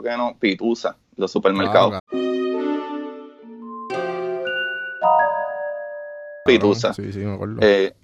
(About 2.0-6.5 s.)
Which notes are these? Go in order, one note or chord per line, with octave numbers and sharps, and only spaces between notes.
C4 F#4 D#5
D4 A4
A#3 A4
C6
F3 F#4 G4 C5 E5
F#6 F7
D#5 F5 F#5 A#5 B5 D#6
D5 G#6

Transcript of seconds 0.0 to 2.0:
que no, Pitusa, los supermercados Ah, cabrón.